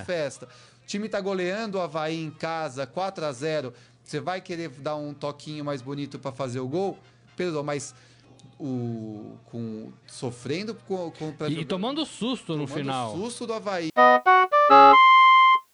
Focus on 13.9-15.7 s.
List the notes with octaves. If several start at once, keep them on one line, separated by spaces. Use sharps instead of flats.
B3 D#5
F#4 F#5
D5
C#4 G#4 E6
C6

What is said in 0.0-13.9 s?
em festa. O time tá goleando o Havaí em casa, 4 a 0 Você vai querer dar um toquinho mais bonito para fazer o gol? Perdoa, mas o, com, sofrendo com, com, pra E, tomando susto no tomando final susto do Havaí.